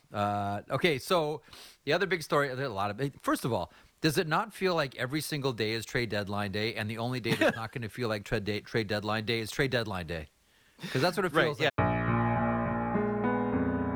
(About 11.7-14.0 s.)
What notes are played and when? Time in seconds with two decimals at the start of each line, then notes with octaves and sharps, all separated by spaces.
11.78 A#1
12.08 A#2
12.36 A#2
12.66 A#2
12.94 G#3
13.24 B3
13.52 F2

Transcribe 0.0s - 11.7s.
Uh, okay. So the other big story. There's a lot of. First of all, Does it not feel like every single day is trade deadline day, and the only day that's not going to feel like trade day, trade deadline day is trade deadline day? Because that's what it Right, feels yeah.